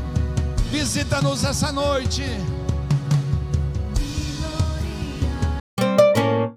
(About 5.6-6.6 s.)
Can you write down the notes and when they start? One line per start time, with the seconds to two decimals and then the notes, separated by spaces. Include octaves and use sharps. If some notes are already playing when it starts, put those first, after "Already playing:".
5.78 G3 C4
5.98 D5
6.15 A2 A#3 C#4